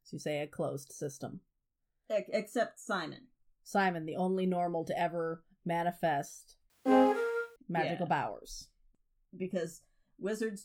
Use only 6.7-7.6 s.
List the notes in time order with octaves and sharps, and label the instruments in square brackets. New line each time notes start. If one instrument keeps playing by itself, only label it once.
[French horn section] G#3 C4 [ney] G#4
[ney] A#4